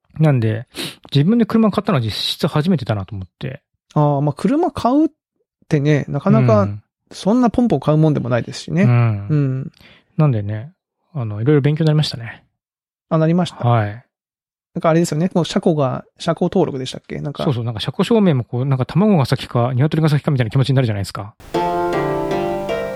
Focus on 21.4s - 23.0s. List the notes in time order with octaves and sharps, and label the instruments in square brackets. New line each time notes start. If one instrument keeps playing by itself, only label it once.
[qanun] F3 [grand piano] F4 A4
[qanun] D3 [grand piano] E4 G4
[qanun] G3 [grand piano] F4
[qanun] A#4 [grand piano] C5 E5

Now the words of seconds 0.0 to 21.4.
なんで、自分で車買ったのは実質初めてだなと思って。ああ、まあ車買うってね、なかなかうんそんなポンポン買うもんでもないですしね。うん。うん。なんでね、あの、いろいろ勉強になりましたね。あ、なりました？はい。なんかあれですよね。もう車庫が、車庫登録でしたっけ？なんか。そうそう、なんか車庫証明もこう、なんか卵が先か、鶏が先かみたいな気持ちになるじゃないですか。